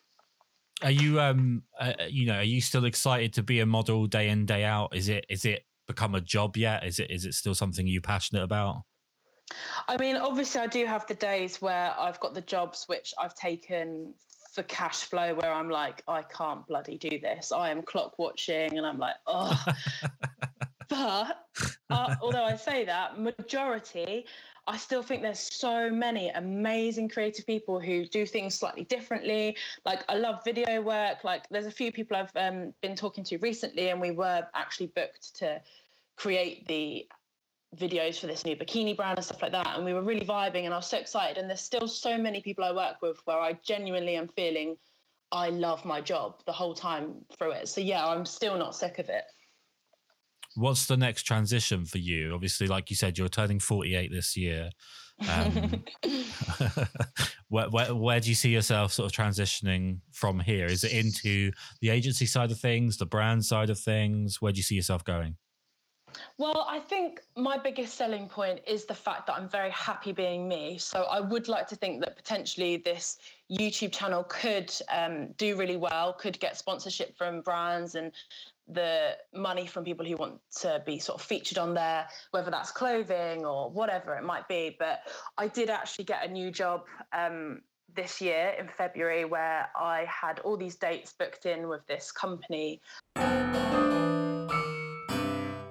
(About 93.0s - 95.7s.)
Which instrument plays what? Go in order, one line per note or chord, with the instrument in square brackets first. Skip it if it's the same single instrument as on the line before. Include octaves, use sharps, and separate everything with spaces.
[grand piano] F1 B3 G5 [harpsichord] F3 A5
[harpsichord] G2 F3 A3
[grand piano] D4 C5 D#6
[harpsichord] E3
[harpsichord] D#3 [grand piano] D6 E6 C#7
[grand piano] G2 C3 [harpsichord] G4 B4 E5